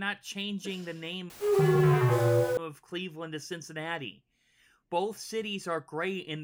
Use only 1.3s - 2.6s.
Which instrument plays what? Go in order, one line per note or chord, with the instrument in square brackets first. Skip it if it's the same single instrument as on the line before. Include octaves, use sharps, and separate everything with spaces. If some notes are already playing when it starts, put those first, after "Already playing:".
[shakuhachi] G#4
G4
[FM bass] D#3
[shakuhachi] F#4
[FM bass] D#3
D3
C#3
B2
[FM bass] A#2 [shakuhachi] B4